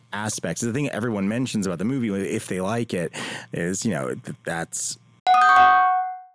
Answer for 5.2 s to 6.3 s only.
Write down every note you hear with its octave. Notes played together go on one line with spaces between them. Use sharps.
F#5
D#6
G6
C#6
F#5